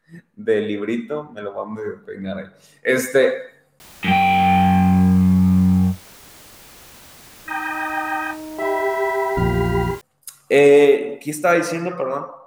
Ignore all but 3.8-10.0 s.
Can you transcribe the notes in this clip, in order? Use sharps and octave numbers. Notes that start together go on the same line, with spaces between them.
F#2 G5
D#4 G5 A#5 D#6
G4 E5 B5
A#1 E2 F4 F6